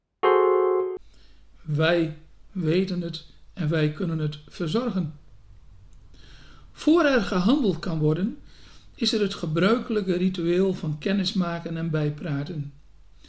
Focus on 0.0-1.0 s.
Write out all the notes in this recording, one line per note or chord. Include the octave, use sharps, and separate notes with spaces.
F#4 G#4 A4 C5 C6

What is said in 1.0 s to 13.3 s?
Wij weten het en wij kunnen het verzorgen. Voor er gehandeld kan worden, is er het gebruikelijke ritueel van kennismaken en bijpraten.